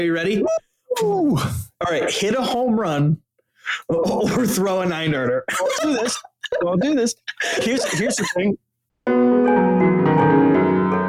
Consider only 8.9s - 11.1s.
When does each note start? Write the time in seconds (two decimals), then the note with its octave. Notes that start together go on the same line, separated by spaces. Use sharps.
9.07 B3 F#4
9.31 G#3
9.44 A4 C#5 G#5
9.56 F#3
9.80 E3 F#4
9.99 C#3
10.06 D#3
10.18 D#3 A4 C#5 G#5
10.30 C#3
10.54 F#2 F#4
10.92 A4 C#5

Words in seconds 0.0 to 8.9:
You ready? All right. Hit a home run or throw a nine darter. I'll do this. I'll do this. Here's here's the thing.